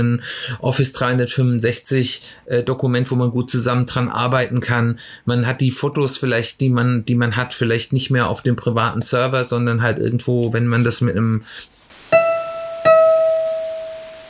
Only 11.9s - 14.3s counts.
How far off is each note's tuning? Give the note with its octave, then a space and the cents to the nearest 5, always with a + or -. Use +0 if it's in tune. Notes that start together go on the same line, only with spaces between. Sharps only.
E5 +10
E5 -35